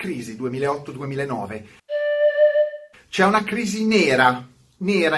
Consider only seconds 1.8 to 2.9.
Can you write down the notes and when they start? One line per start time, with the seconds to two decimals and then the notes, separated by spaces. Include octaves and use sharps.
1.90 D5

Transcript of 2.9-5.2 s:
c'è una crisi nera, nera